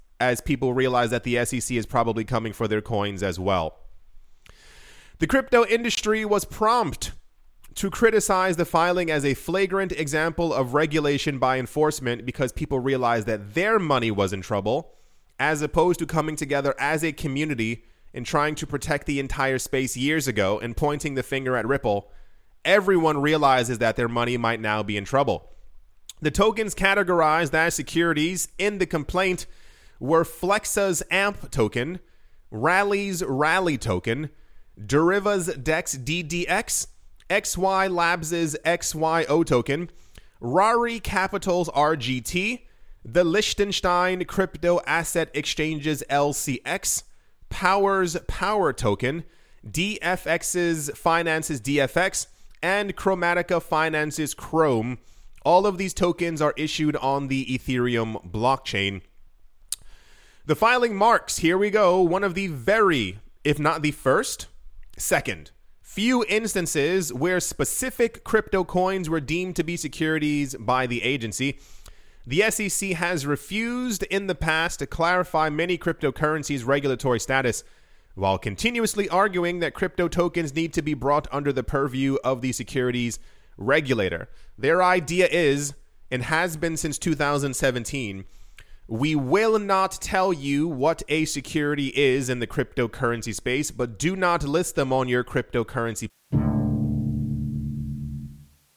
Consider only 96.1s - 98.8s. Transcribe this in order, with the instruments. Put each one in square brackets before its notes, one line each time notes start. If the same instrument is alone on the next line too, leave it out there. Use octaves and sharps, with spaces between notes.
[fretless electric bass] D1 C#2 A2 D3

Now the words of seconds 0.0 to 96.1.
as people realize that the SEC is probably coming for their coins as well. The crypto industry was prompt to criticize the filing as a flagrant example of regulation by enforcement because people realized that their money was in trouble, as opposed to coming together as a community and trying to protect the entire space years ago and pointing the finger at Ripple, everyone realizes that their money might now be in trouble. The tokens categorized as securities in the complaint were Flexa's AMP token, Rally's Rally token, Deriva's DEX DDX, XY Labs' XYO token, Rari Capital's RGT, the Liechtenstein Crypto Asset Exchange's LCX, Power's Power token, DFX's Finance's DFX, and Kromatika Finance's KROM. All of these tokens are issued on the Ethereum blockchain. The filing marks, here we go, one of the very, if not the first, second, few instances where specific crypto coins were deemed to be securities by the agency. The SEC has refused in the past to clarify many cryptocurrencies' regulatory status, while continuously arguing that crypto tokens need to be brought under the purview of the securities regulator. Their idea is and has been since 2017. We will not tell you what a security is in the cryptocurrency space, but do not list them on your cryptocurrency